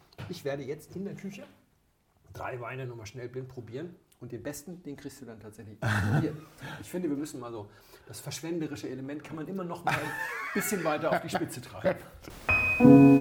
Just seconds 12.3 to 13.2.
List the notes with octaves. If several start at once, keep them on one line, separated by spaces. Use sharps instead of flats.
D#7
C#3 B3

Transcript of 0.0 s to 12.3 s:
Ich werde jetzt in der Küche drei Weine nochmal schnell blind probieren. Und den besten, den kriegst du dann tatsächlich hier. Ich finde, wir müssen mal so, das verschwenderische Element kann man immer noch mal ein bisschen weiter auf die Spitze treiben.